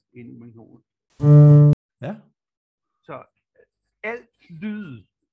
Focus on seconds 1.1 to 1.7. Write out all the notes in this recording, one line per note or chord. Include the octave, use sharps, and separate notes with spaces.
D3